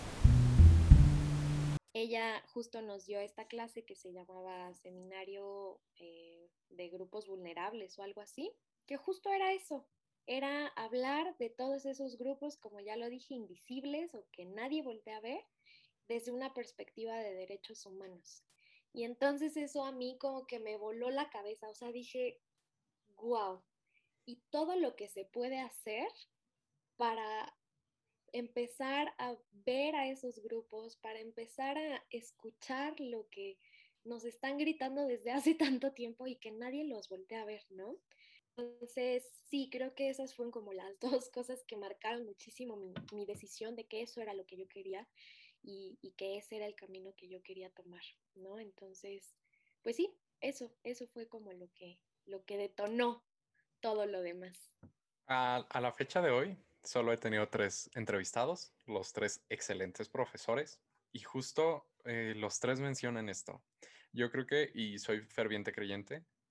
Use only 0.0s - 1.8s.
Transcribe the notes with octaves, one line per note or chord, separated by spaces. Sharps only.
B2
E2
D3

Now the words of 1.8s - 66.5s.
ella justo nos dio esta clase que se llamaba Seminario eh, de Grupos Vulnerables o algo así, que justo era eso, era hablar de todos esos grupos, como ya lo dije, invisibles o que nadie voltea a ver desde una perspectiva de derechos humanos. Y entonces eso a mí como que me voló la cabeza, o sea, dije, wow, y todo lo que se puede hacer para empezar a ver a esos grupos, para empezar a escuchar lo que nos están gritando desde hace tanto tiempo y que nadie los voltea a ver, ¿no? Entonces, sí, creo que esas fueron como las dos cosas que marcaron muchísimo mi, decisión de que eso era lo que yo quería y, y, que ese era el camino que yo quería tomar, ¿no? Entonces, pues sí, eso, eso fue como lo que, lo que detonó todo lo demás. A, a la fecha de hoy, solo he tenido tres entrevistados, los tres excelentes profesores, y justo eh, los tres mencionan esto. Yo creo que, y soy ferviente creyente,